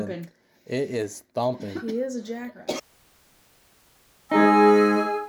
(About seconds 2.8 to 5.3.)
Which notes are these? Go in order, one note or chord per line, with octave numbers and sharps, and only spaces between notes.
G#3 D#4 G#4 G#5 E6